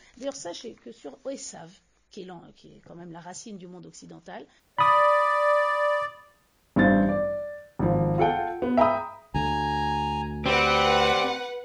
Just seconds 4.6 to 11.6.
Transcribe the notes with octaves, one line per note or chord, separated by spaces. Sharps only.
D5 B5 D#6
A1 G2 C5 A6
D5
G#1 F3
F4 A4 F#5 G5
B3
E5 G5 A#5 B5 D#6
D2 A3 G#5 A#5
C4 G4 B4 D5 F#5